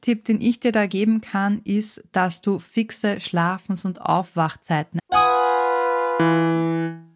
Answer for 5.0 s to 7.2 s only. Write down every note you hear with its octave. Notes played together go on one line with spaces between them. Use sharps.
F4 B4 F#5 G#5 D#6
E3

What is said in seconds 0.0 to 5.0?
Tipp, den ich dir da geben kann, ist, dass du fixe Schlafens- und Aufwachzeiten